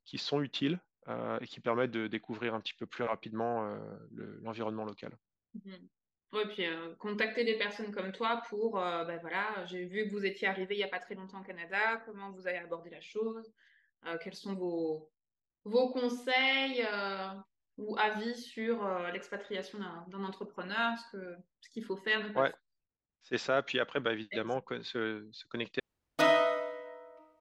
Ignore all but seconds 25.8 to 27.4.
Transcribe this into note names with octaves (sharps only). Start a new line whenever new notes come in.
D#4 B4 D#5 E5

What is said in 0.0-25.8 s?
qui sont utiles et qui permettent de découvrir un petit peu plus rapidement l'environnement local. Mhm. Oui, puis euh, contacter des personnes comme toi pour, euh, ben voilà, j'ai vu que vous étiez arrivé il n'y a pas très longtemps au Canada, comment vous avez abordé la chose, quels sont vos, vos conseils ou avis sur l'expatriation d'un entrepreneur, ce qu'il faut faire, faire c'est ça. Puis après, bah, évidemment, se, se, connecter